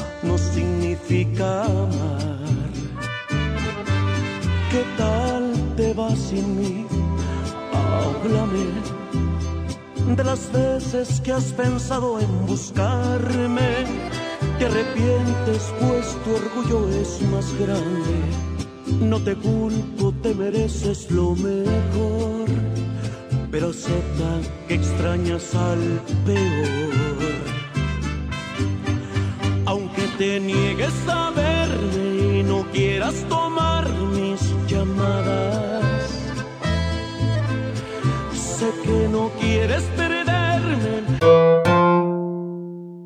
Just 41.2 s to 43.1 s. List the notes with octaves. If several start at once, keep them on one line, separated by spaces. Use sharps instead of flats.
E3
F3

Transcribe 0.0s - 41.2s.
no significa amar. ¿Qué tal te va sin mí? Háblame de las veces que has pensado en buscarme. Te arrepientes pues tu orgullo es más grande. No te culpo, te mereces lo mejor. Pero acepta que extrañas al peor. Aunque te niegues a verme y no quieras tomar mis llamadas. Que no quieres perderme